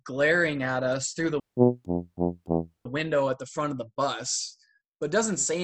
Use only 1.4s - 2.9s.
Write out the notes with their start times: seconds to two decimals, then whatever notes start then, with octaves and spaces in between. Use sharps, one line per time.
1.58 B2
1.88 F2
2.18 F2
2.49 E2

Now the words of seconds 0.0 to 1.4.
glaring at us through the